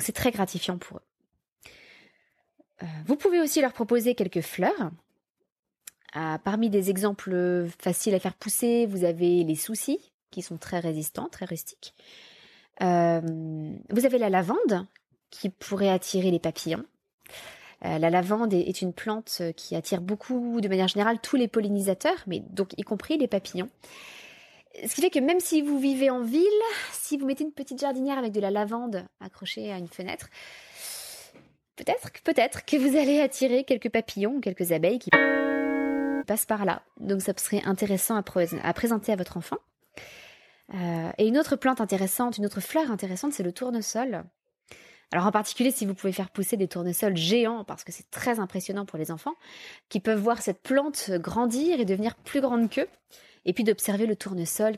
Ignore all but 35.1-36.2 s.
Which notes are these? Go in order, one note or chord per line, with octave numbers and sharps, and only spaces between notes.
C#4 D#4 A#4 C#5 A#5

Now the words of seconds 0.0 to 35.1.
c'est très gratifiant pour eux. Euh, vous pouvez aussi leur proposer quelques fleurs. parmi des exemples faciles à faire pousser, vous avez les soucis qui sont très résistants, très rustiques. Euh, vous avez la lavande qui pourrait attirer les papillons. Euh, la lavande est, une plante qui attire beaucoup, de manière générale, tous les pollinisateurs, mais donc y compris les papillons. Ce qui fait que même si vous vivez en ville, si vous mettez une petite jardinière avec de la lavande accrochée à une fenêtre, peut-être, peut-être que vous allez attirer quelques papillons ou quelques abeilles qui